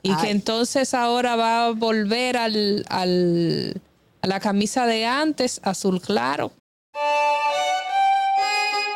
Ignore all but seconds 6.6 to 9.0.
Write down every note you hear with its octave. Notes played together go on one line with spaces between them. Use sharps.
D5 A5
F#5
G5
G#4 D#7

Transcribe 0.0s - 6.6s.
Y que entonces ahora va a volver al, al- la camisa de antes, azul claro.